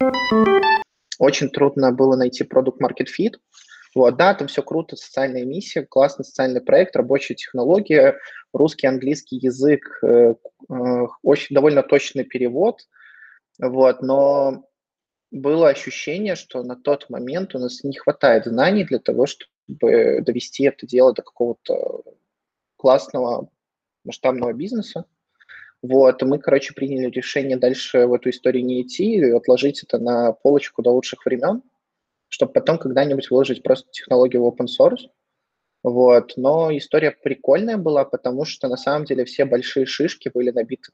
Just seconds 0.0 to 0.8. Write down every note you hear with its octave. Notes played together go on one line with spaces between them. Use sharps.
C4
B5
A3
G4
A5